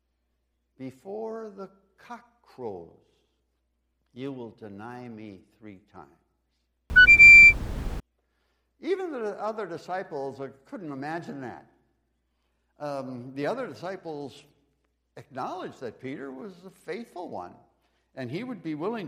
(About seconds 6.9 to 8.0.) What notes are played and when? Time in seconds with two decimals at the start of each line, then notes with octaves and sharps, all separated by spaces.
6.96 F#6
7.07 D7
7.18 D7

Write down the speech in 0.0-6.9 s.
before the cock crows, you will deny me three times.